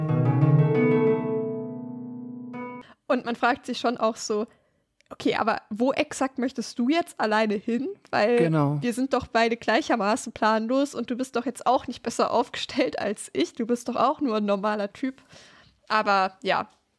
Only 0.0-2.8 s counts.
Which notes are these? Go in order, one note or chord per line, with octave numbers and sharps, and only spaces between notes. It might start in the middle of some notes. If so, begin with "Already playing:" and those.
Already playing: D#3
B2
C#3
D#3
A3
B3
A3
A3
B3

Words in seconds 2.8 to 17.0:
Und man fragt sich schon auch so, okay, aber wo exakt möchtest du jetzt alleine hin? Weil Genau. wir sind doch beide gleichermaßen planlos und du bist doch jetzt auch nicht besser aufgestellt als ich. Du bist doch auch nur ein normaler Typ. Aber ja,